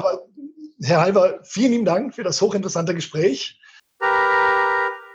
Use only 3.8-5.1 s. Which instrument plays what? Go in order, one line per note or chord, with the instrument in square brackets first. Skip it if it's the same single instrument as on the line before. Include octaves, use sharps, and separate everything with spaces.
[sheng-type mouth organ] G4 A#4 B4 A#5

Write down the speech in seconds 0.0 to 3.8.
Aber Herr Halber, vielen lieben Dank für das hochinteressante Gespräch.